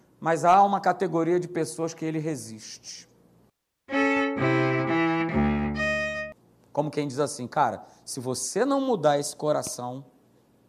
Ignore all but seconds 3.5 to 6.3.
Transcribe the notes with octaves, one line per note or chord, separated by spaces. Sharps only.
C#4 A4
C3 E4
E3
D2
D#5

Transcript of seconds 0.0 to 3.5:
Mas há uma categoria de pessoas que ele resiste.